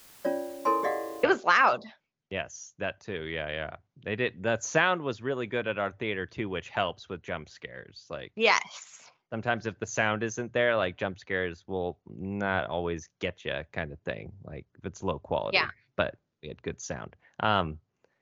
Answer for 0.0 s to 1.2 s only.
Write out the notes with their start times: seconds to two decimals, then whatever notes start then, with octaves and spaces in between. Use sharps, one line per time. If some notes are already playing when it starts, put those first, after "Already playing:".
0.25 C#4 F4 C#5 D5
0.65 E4 A4 A#4 C#5 G#5 C6
0.83 G4 G#4 D5 D#5 F5 F#5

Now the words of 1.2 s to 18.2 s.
It was loud. Yes, that too. Yeah, yeah. They did. That sound was really good at our theater too, which helps with jump scares. Like Yes. sometimes if the sound isn't there, like jump scares will not always get you, kind of thing. Like if it's low quality. Yeah. But we had good sound. Um,